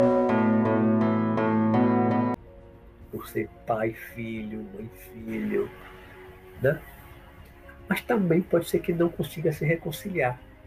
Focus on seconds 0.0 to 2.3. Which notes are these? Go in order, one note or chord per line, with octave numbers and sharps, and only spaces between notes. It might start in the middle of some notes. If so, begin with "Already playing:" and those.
Already playing: B2 C#5
A2
A2
E3
A2
B2
B2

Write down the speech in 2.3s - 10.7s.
por ser pai, filho, mãe, filho, né? Mas também pode ser que não consiga se reconciliar.